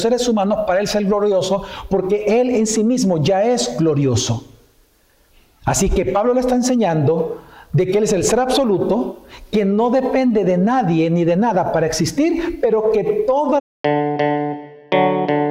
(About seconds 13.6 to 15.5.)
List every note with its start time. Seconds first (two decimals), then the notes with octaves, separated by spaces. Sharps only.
13.84 D3
14.19 D3
14.92 D3 F#3
15.28 D3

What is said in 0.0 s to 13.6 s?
seres humanos para Él ser glorioso, porque Él en sí mismo ya es glorioso. Así que Pablo le está enseñando de que Él es el ser absoluto, que no depende de nadie ni de nada para existir, pero que todas